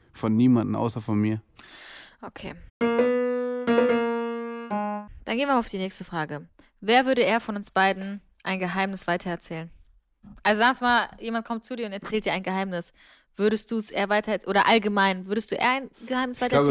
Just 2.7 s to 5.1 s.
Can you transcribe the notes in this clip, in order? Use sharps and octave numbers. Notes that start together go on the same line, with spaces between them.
A#3
B3
A#3
B3
A#3
G#3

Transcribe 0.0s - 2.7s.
Von niemandem außer von mir. Okay,